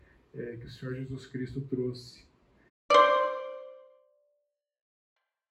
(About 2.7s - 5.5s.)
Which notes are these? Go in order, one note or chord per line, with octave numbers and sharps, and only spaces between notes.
C5 D5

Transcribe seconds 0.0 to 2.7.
é, que o Senhor Jesus Cristo trouxe.